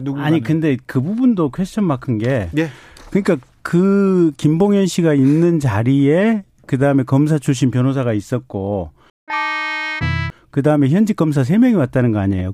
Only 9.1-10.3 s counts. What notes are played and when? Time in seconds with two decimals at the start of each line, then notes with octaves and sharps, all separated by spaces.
9.30 D#4 A5 D6
10.01 F2 B2 D#3 E4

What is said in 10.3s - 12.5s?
그 다음에 현직 검사 3 명이 왔다는 거 아니에요.